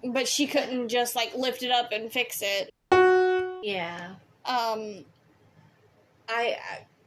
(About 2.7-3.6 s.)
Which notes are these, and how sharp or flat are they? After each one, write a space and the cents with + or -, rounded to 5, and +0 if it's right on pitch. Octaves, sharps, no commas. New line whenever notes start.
F#4 -5